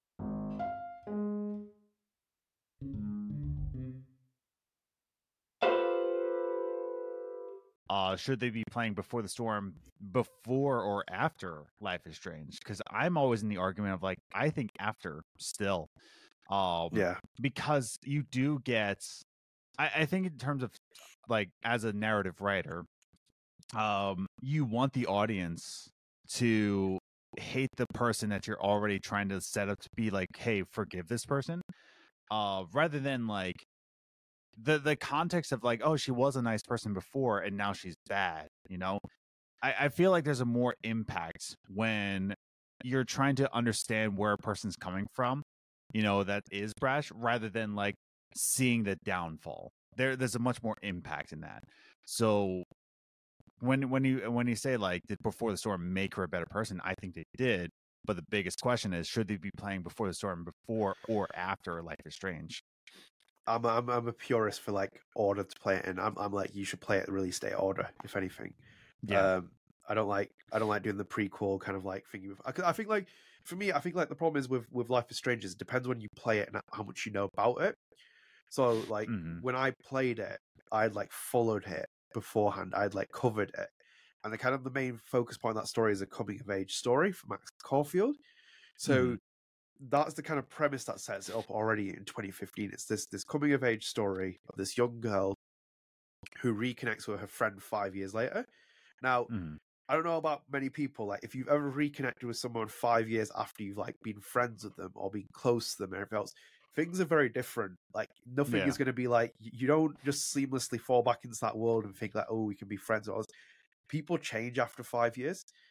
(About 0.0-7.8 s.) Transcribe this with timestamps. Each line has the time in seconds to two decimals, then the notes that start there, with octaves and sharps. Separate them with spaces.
0.19 G#1
0.59 F5
1.07 G#3
2.81 C#3
2.94 G#2
3.30 D3
3.43 D2
3.57 G1
3.74 C3
5.63 F4 G4 A4 B4 C5 F5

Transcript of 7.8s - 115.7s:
Uh, should they be playing Before the Storm before or after Life is Strange? Because I'm always in the argument of like, I think after still. Um, Yeah, because you do get I, I think in terms of like as a narrative writer um you want the audience to hate the person that you're already trying to set up to be like hey forgive this person uh rather than like the the context of like oh she was a nice person before and now she's bad you know? I i feel like there's a more impact when you're trying to understand where a person's coming from you know that is brash rather than like seeing the downfall. There there's a much more impact in that. So when when you when you say like did before the storm make her a better person? I think they did but the biggest question is should they be playing before the storm before or after life is strange I'm I'm I'm a purist for like order to play it and I'm I'm like you should play it release date order, if anything. Um, I don't like I don't like doing the prequel kind of like thingy. With, I, I think like for me, I think like the problem is with with Life is Strange is it depends when you play it and how much you know about it. So like Mhm. when I played it, I'd like followed it beforehand. I'd like covered it, and the kind of the main focus point of that story is a coming of age story for Max Caulfield. So Mhm. That's the kind of premise that sets it up already in 2015. It's this this coming of age story of this young girl who reconnects with her friend five years later. Now, Mhm. I don't know about many people. Like, if you've ever reconnected with someone five years after you've like been friends with them or been close to them and everything else, things are very different. Like, nothing Yeah. is going to be like you don't just seamlessly fall back into that world and think like, oh, we can be friends. People change after five years,